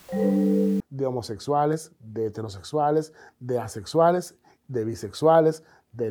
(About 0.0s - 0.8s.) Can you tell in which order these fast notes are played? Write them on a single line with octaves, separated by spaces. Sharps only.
C5 G3 A4 B4 D4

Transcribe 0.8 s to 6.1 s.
de homosexuales, de heterosexuales, de asexuales, de bisexuales, de